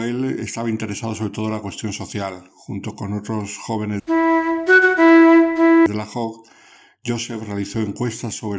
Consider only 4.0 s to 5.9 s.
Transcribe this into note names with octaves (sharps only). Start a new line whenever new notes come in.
E4
F#4
F#4
E4
E4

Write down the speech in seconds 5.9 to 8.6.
de la JOC, Joseph realizó encuestas sobre